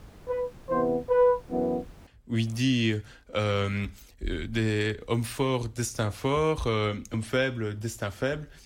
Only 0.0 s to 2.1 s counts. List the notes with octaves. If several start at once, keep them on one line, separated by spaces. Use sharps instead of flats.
B4
C3 E3 B3 C5
B4
F#2 E3 B3